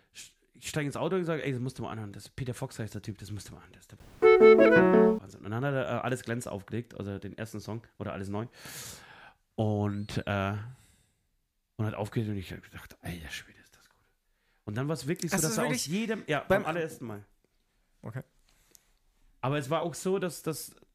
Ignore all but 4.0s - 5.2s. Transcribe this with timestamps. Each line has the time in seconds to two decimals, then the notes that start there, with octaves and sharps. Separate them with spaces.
4.22 F#4 A4
4.40 A3 A4
4.58 E4 C#5
4.65 A4
4.70 B4
4.76 F#3
4.93 A3